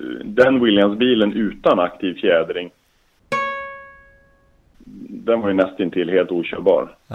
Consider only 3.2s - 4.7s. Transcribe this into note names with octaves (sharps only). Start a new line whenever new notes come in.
C#5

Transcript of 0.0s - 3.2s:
den Williams-bilen utan aktiv fjädring,